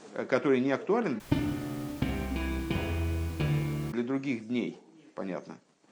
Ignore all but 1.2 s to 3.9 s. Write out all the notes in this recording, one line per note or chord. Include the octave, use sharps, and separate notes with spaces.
D2 C3 D4
C2 C3 C4
E3
E2 C3 E3
D2 D3 E3